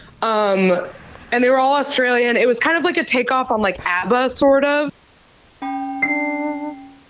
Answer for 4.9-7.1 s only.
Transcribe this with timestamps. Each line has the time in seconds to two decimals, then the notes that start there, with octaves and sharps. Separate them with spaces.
5.62 C#4 G5 B5
6.02 D4 C7